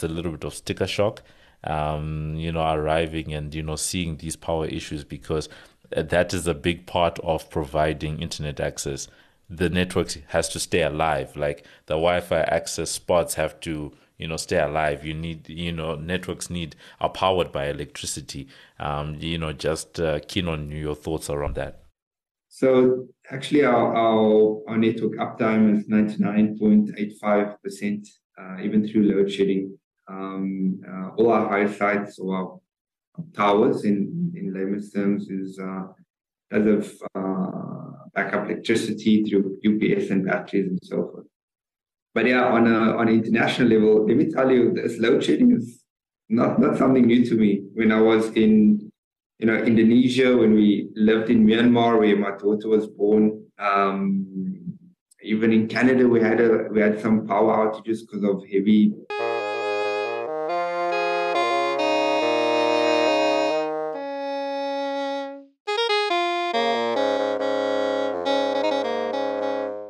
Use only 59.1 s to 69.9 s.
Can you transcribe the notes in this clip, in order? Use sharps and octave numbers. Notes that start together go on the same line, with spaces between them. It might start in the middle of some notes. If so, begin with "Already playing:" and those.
Already playing: G#4
A#2
G#2
A#2
G#2
G#2
A#2
D#3
F3 F4
G#4
C#3 F4
A#2
C#3
D#4
A#2
C#3
D#3
C#4
G#4
A#4
G#4
F4
C#3 A#3
A#2
G#2 C#4
G#2
G#2 C#4
F2
G#2 C#4
C#4
D#4
C#4
A#3
C#4
C#4